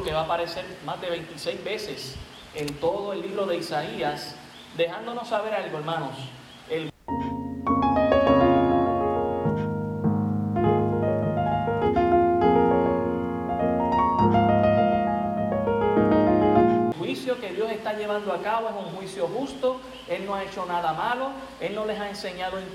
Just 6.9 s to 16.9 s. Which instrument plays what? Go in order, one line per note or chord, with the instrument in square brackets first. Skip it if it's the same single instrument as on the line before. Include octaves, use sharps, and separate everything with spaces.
[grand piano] F2 C#3 A#3 A#5
F2 C#3 A#3 C#6
G#5
D#5
C#5
F2 C#3 A#3 C#5
F4
F4
F4
F2 C#3 A#3 F4
G#4
A#4
G#2 D#3 A#3 A#4
G#2 D#3 A#3
F4
G#2 D#3 A#3 G#4
G#4
A#4
D#5
C#5
G#2 D#3 A#3 D#5
F5
G#5
F5
A#4
F2 F3 A#3 G#4
F4
F4
F2 F3 A#3 G#4
A#4
C#5
C#5
F2 F3 A#3
F5
F2 F3 A#3 D#5
A#5
A#5
C#6
G#2 F3 A#3 A#5
F5
D#5
D#5
G#2 F3 A#3 F5
F5
G#5
F5
G#2 F3 A#3 D#5
C#5
A#4
G#4
G#2 F3 A#3 D#4
D#4
F4
G#4
A#2 F3 G#3 F4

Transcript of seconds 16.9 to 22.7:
juicio que Dios está llevando a cabo es un juicio justo. Él no ha hecho nada malo. Él no les ha enseñado un